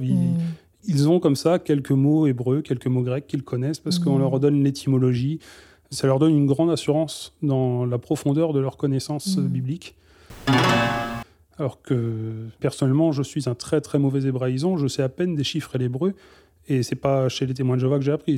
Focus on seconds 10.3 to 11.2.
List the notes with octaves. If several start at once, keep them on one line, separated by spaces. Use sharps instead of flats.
C#3
B2
E3
F#3
A#2